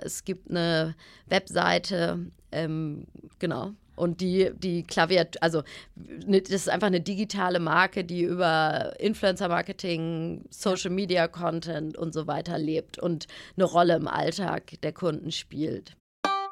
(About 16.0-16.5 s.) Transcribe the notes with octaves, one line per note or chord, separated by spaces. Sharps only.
G4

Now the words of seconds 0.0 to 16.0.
Es gibt eine Webseite, ähm, genau. Und die, die Klaviatur, also ne, das ist einfach eine digitale Marke, die über Influencer-Marketing, Social-Media-Content und so weiter lebt und eine Rolle im Alltag der Kunden spielt.